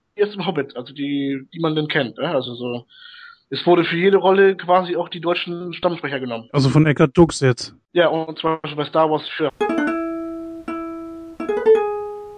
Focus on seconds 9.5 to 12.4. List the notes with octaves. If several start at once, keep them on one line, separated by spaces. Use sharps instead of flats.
G#4
E4
D4
E4
E4
E4
G#4
B4
A4
G#4